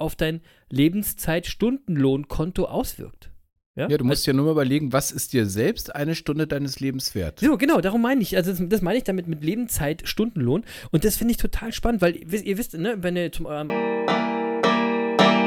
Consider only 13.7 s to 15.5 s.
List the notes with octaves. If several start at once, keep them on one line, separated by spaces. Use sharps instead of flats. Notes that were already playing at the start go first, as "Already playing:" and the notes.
Already playing: E3 G3 A#3
E3 G3 A#3
E3 G3 A#3
E3 G3 A#3